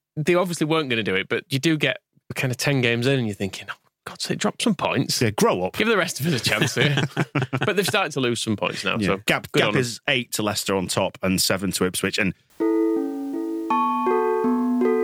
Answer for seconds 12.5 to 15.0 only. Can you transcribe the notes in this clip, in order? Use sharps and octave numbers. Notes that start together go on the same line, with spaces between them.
E4 A4
C#4
E4 A4
B3 A5 C#6
F#4 A4
B3
F#4 A4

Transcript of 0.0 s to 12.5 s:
they obviously weren't going to do it, but you do get kind of 10 games in and you're thinking, oh, God's sake, drop some points. Yeah, grow up. Give the rest of us a chance here. but they've started to lose some points now. Yeah. So gap gap is eight to Leicester on top and seven to Ipswich, and